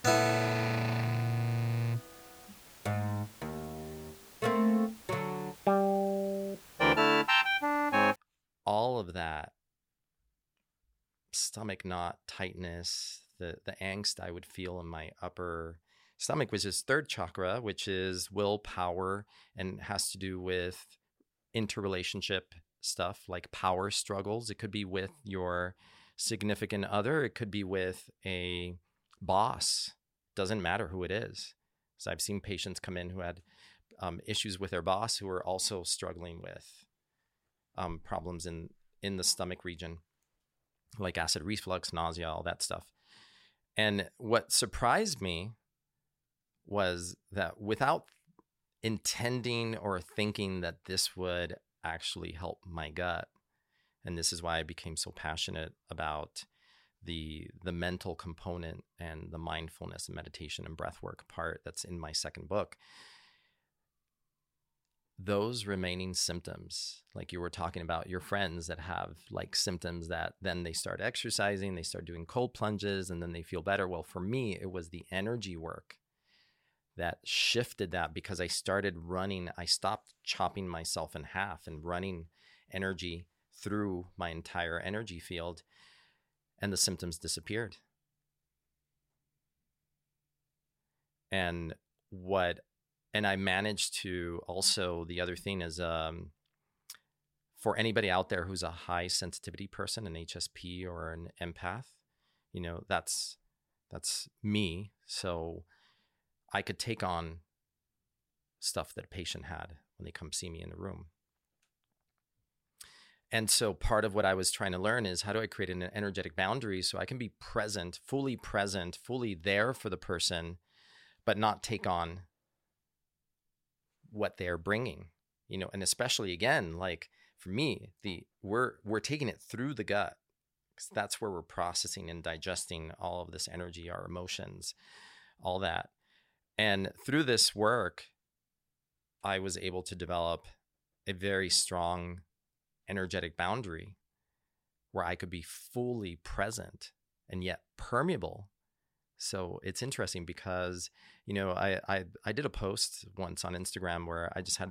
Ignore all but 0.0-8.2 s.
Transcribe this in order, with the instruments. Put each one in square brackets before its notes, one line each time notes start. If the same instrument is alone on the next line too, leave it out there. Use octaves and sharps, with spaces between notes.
[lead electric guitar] A#2 A4 [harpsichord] B3 E4
[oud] G#2
D#2
A3 A#3 C4
D3 F#3
[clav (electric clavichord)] G3
[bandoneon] D2 E3 A#4 C5 D5 G5
D3 A3 E4 A5 F6
G5 A5 A#5 C6 E6
G5
D4
G#2 C4 C#5 G#5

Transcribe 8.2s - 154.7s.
all of that stomach knot tightness, the the angst I would feel in my upper stomach, which is third chakra, which is willpower and has to do with interrelationship stuff like power struggles. It could be with your significant other, it could be with a boss. Doesn't matter who it is. So I've seen patients come in who had um, issues with their boss who are also struggling with um, problems in in the stomach region like acid reflux, nausea, all that stuff. And what surprised me was that without intending or thinking that this would actually help my gut, and this is why I became so passionate about the the mental component and the mindfulness and meditation and breath work part that's in my second book those remaining symptoms like you were talking about your friends that have like symptoms that then they start exercising they start doing cold plunges and then they feel better. Well for me it was the energy work that shifted that because i started running i stopped chopping myself in half and running energy through my entire energy field and the symptoms disappeared. And what and I managed to also the other thing is um, for anybody out there who's a high sensitivity person, an HSP or an empath, you know that's that's me. So I could take on stuff that a patient had when they come see me in the room. And so part of what I was trying to learn is how do I create an energetic boundary so I can be present, fully present, fully there for the person, but not take on what they're bringing, you know, and especially again, like for me, the we're we're taking it through the gut because that's where we're processing and digesting all of this energy, our emotions, all that. And through this work, I was able to develop a very strong energetic boundary where I could be fully present and yet permeable. So it's interesting because, you know, I, I, I did a post once on Instagram where I just had